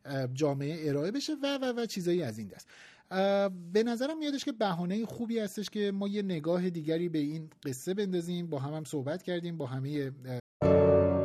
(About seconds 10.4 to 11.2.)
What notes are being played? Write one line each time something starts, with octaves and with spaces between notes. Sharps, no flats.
F#2 D3 F3 F#3 A4 D5 D#5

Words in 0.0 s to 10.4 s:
جامعه ارائه بشه و و و چیزایی از این دست. به نظرم میادش که بهانه خوبی هستش که ما یه نگاه دیگری به این قصه بندازیم. با هم هم صحبت کردیم با همه